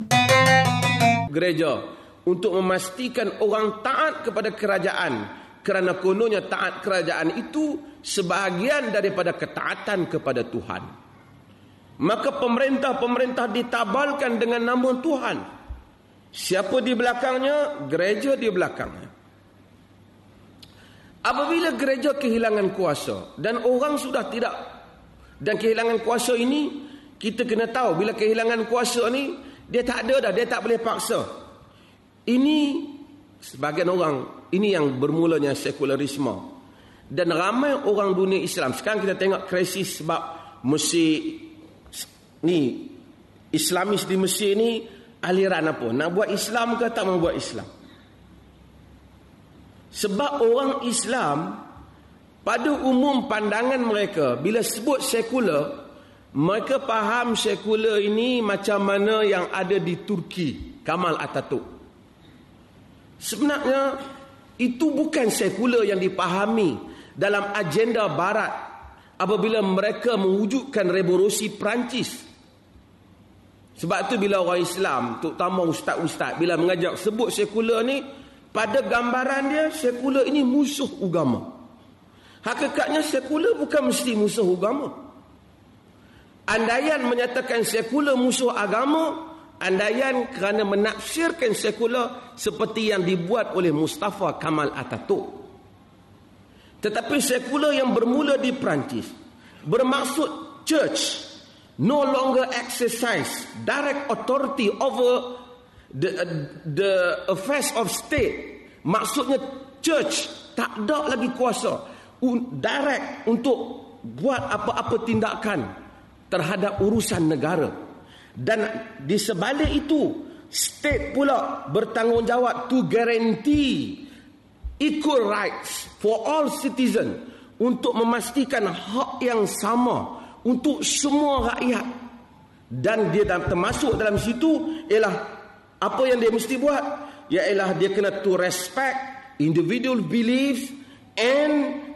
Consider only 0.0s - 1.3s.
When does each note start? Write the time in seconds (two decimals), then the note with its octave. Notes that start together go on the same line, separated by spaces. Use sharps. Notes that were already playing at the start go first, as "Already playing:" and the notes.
Already playing: A3
0.11 A2 B3
0.29 C4
0.40 E3
0.46 C4
0.65 A2 B3
0.82 B3
0.89 C4
1.00 A#3